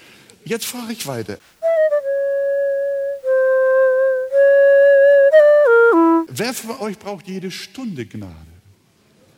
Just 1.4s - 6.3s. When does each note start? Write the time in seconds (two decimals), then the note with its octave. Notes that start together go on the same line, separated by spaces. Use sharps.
1.63 E5
1.77 D#5
1.90 D5
2.03 C#5
3.24 C5
4.31 C#5
5.32 D#5
5.40 D5
5.66 A#4
5.93 E4